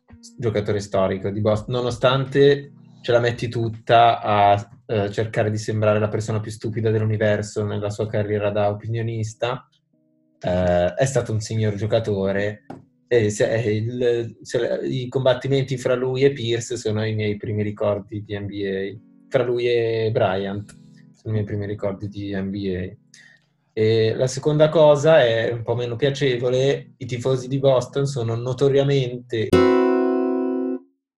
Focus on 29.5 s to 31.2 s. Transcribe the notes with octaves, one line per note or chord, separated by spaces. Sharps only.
C4 E4 F#4 B4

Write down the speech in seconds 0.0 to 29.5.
giocatore storico di Boston, nonostante ce la metti tutta a eh, cercare di sembrare la persona più stupida dell'universo nella sua carriera da opinionista. eh, è stato un signor giocatore eh, se, eh, il, se, i combattimenti fra lui e Pierce sono i miei primi ricordi di NBA. Fra lui e Bryant sono i miei primi ricordi di NBA. E la seconda cosa è un po' meno piacevole, i tifosi di Boston sono notoriamente